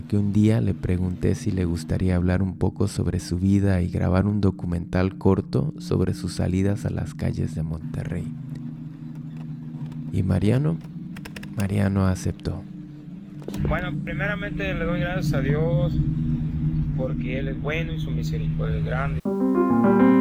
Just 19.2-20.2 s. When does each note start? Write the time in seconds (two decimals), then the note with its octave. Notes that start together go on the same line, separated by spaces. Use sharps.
19.25 G3
19.40 C4
19.55 F4
19.70 A#2
19.84 G3
19.99 C4